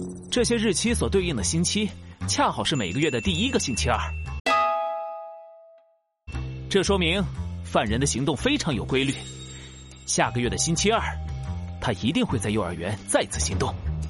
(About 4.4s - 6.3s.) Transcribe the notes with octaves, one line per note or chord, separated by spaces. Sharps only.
E5 G#5 D#6